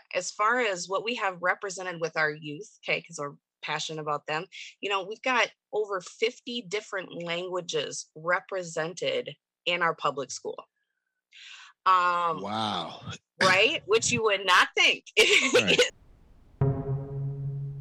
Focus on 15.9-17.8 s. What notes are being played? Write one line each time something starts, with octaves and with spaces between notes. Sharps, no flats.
C#3